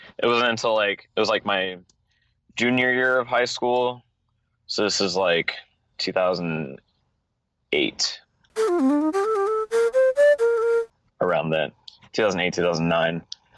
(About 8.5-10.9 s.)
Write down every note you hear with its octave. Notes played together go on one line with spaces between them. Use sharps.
A4
F4
C4
D4
D#4
G4
A4
G4
A4
A#4
C5
D5
A#4
A4
A#4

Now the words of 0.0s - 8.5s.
It wasn't until like it was like my junior year of high school, so this is like 2008